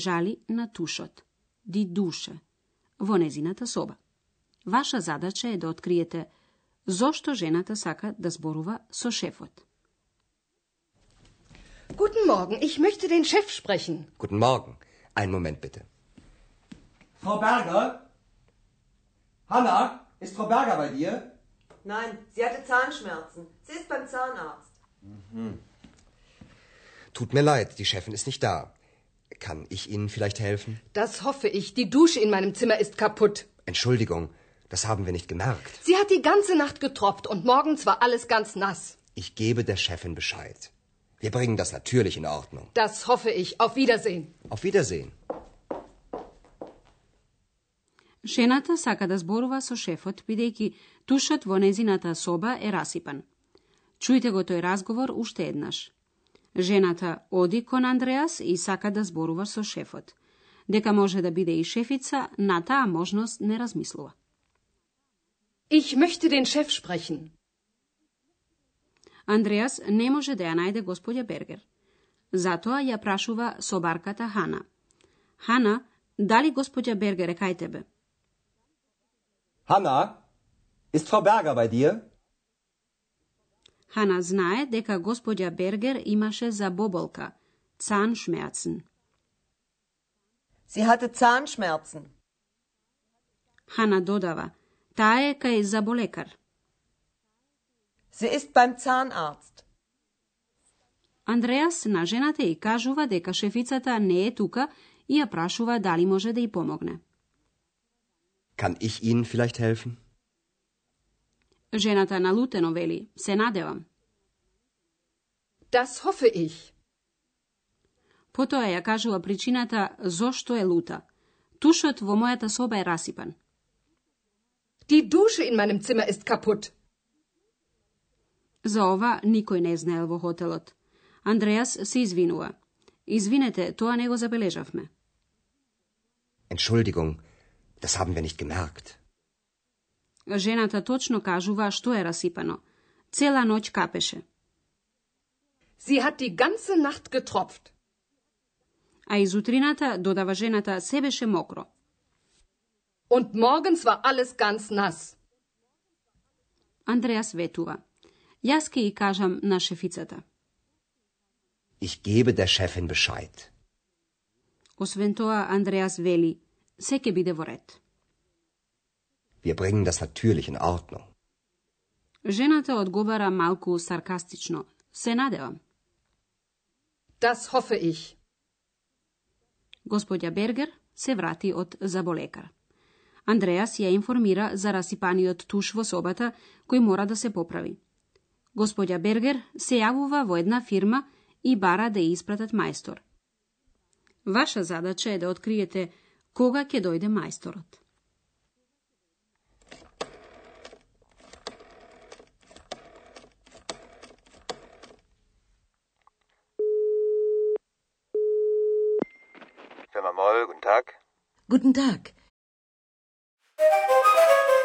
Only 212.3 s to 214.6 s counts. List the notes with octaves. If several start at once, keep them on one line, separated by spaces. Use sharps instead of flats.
D#5
G5
C5
D#6
E5
C#5
C5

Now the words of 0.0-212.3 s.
жали на тушот, ди душе, во незината соба. Ваша задача е да откриете зошто жената сака да зборува со шефот. Guten Morgen, ich möchte den Chef sprechen. Guten Morgen. Einen Moment bitte. Frau Berger? Hanna, ist Frau Berger bei dir? Nein, sie hatte Zahnschmerzen. Sie ist beim Zahnarzt. Tut mir leid, die Chefin ist nicht da. Kann ich Ihnen vielleicht helfen? Das hoffe ich. Die Dusche in meinem Zimmer ist kaputt. Entschuldigung, das haben wir nicht gemerkt. Sie hat die ganze Nacht getropft und morgens war alles ganz nass. Ich gebe der Chefin Bescheid. Wir bringen das natürlich in Ordnung. Das hoffe ich. Auf Wiedersehen. Auf Wiedersehen. Жената сака да зборува со шефот, бидејќи тушот во незината соба е расипан. Чујте го тој разговор уште еднаш. Жената оди кон Андреас и сака да зборува со шефот. Дека може да биде и шефица, на таа можност не размислува. Ich möchte den Chef sprechen. Андреас не може да ја најде господја Бергер. Затоа ја прашува собарката Хана. Хана, дали господја Бергер е кај тебе? Hanna, ist Frau Berger bei dir? Хана знае дека господја Бергер имаше забоболка, Zahnschmerzen. Sie hatte Zahnschmerzen. Хана додава, таа е кај заболекар. Sie ist beim Zahnarzt. Андреас на жената и кажува дека шефицата не е тука и ја прашува дали може да ја помогне. Kann ich Ihnen vielleicht helfen? Жената налутено вели, се надевам. Das hoffe ich. Потоа ја кажува причината зошто е лута. Тушот во мојата соба е расипан. Die Dusche in meinem Zimmer ist kaputt. За ова никој не знаел во хотелот. Андреас се извинува. Извинете, тоа не го забележавме. Entschuldigung, das haben wir nicht gemerkt. Жената точно кажува што е расипано. Цела ноќ капеше. Sie hat die ganze Nacht getropft. А изутрината, додава жената, се беше мокро. Und morgens war alles ganz nass. Андреас ветува. Јас ке и кажам на шефицата. Ich gebe der Chefin Bescheid. Освен тоа, Андреас вели, се ке биде во ред. Wir bringen das natürlich in Ordnung. Жената одговара малку саркастично. Се надевам. Das hoffe ich. Господја Бергер се врати од заболекар. Андреас ја информира за расипаниот туш во собата, кој мора да се поправи. Господја Бергер се јавува во една фирма и бара да ја испратат мајстор. Ваша задача е да откриете кога ќе дојде мајсторот. Moll, guten Tag. Guten Tag,